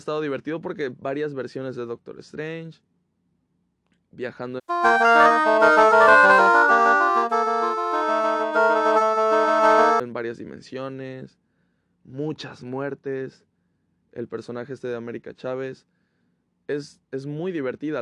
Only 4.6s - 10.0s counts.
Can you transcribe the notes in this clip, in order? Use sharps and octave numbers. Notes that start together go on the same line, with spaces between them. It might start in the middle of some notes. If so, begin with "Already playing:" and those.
F4
A#3 G5
A#3 F5
D#4 D5
D#5
D#4
A3
D#4 A#4
A3 A4
A3 A#4
D5
D4 C5
G3
C5
F4 A#4
D4
A#3 G4
D4
F4
A#3
A#3 A4
A#3
F4
F4
D#4
A3
D#4
A3
A3 A#4
D#4
A4
A3
A4
A3
A3
D#4
A3
D#4
A#3